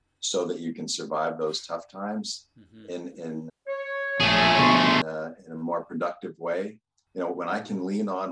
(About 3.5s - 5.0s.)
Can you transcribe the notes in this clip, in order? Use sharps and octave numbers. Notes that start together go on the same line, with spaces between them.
C#5
A#1 A3 G#4
B2 D3 F3 C6 C#6